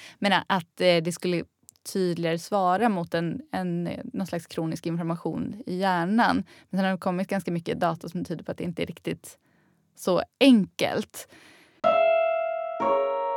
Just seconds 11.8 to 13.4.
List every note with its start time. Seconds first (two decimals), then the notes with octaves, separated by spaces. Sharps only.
11.84 E5 F5
12.80 A#4 C#5